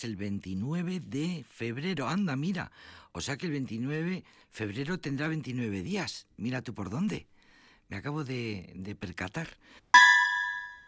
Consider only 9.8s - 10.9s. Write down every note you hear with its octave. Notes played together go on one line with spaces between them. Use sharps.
B5 G#6 A6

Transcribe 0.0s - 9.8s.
el 29 de febrero. Anda, mira. O sea que el 29 de febrero tendrá 29 días. Mira tú por dónde. Me acabo de, de percatar.